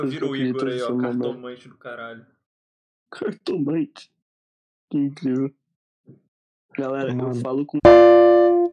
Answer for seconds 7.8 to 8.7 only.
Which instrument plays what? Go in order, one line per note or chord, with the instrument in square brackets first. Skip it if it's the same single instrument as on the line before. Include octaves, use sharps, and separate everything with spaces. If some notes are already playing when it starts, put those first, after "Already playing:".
[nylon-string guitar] F4 [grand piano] D5